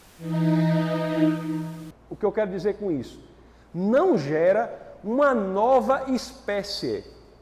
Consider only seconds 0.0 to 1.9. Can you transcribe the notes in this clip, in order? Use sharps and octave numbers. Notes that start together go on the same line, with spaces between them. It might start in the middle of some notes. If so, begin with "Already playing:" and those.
E3 D#4